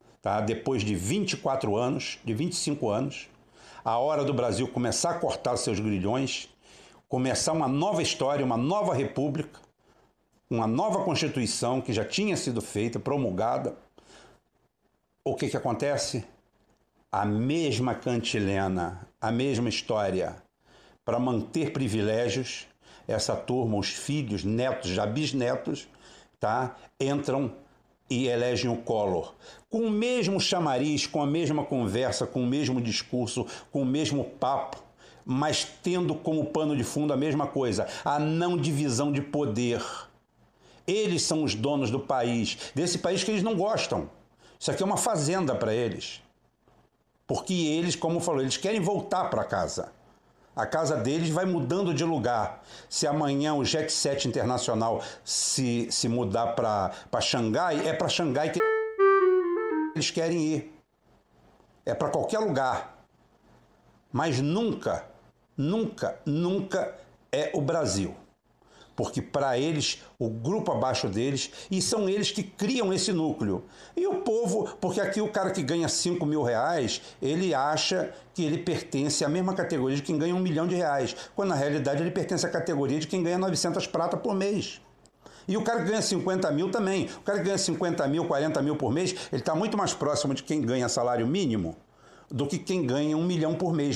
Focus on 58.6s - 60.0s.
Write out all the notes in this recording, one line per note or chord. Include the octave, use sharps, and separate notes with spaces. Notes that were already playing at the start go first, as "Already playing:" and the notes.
Already playing: A4
G4
F#4
F4
A4
D#4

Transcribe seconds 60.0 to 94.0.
eles querem ir. É para qualquer lugar. Mas nunca, nunca, nunca é o Brasil porque para eles, o grupo abaixo deles, e são eles que criam esse núcleo. E o povo, porque aqui o cara que ganha 5 mil reais, ele acha que ele pertence à mesma categoria de quem ganha um milhão de reais, quando na realidade ele pertence à categoria de quem ganha 900 prata por mês. E o cara que ganha 50 mil também. O cara que ganha 50 mil, 40 mil por mês, ele está muito mais próximo de quem ganha salário mínimo do que quem ganha um milhão por mês.